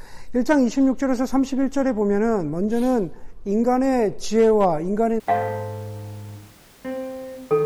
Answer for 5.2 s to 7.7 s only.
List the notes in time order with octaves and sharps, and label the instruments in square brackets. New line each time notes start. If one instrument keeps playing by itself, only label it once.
[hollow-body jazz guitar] G#2 A4 C5 [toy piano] F5
[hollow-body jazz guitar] C4
[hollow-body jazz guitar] D#3 [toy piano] A4